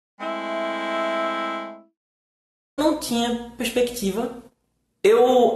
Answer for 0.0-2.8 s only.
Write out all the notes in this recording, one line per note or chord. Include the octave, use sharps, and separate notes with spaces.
G#3 A3 C4 E4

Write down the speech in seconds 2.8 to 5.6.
não tinha perspectiva. Eu